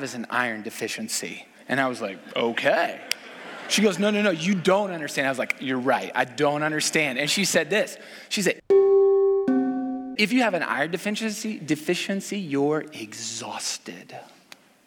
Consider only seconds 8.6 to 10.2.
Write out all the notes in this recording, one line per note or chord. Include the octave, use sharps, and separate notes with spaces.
G4
C4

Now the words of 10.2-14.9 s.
If you have an iron deficiency, deficiency you're exhausted.